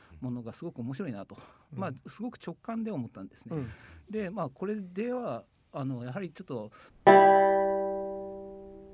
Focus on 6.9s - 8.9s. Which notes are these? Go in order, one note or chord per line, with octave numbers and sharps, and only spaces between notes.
G3 E4